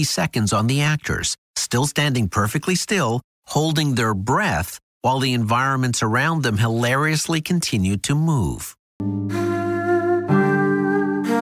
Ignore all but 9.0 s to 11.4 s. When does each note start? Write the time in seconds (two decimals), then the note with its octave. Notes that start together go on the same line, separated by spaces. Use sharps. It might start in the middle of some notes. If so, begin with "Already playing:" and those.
Already playing: G#2 G3 D4
9.31 F4
10.28 D3 G3 D4 G4
11.26 A#3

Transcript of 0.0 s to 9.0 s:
seconds on the actors, still standing perfectly still, holding their breath while the environments around them hilariously continue to move.